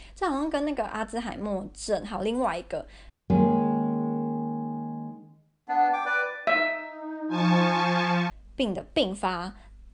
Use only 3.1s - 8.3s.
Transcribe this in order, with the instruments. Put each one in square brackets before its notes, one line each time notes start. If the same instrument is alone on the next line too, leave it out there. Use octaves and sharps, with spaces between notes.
[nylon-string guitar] D#3 G#3 A#3 C#4
[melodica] B3 D4
G5 D6
B4 D5 D6
[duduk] D#4 [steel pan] E5
[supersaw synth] F3 [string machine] G#5 A5 C#6